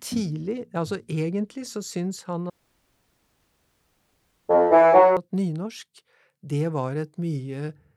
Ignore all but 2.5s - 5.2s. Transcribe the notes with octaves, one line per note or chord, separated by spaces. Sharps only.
F2
E3
F#3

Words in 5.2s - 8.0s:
at nynorsk, det var et mye